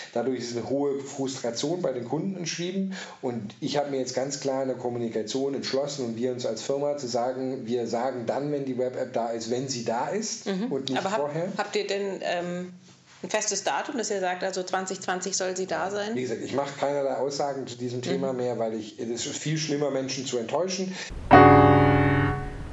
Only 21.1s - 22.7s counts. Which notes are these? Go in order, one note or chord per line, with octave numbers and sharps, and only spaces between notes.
G2 C#3 F#4 G#4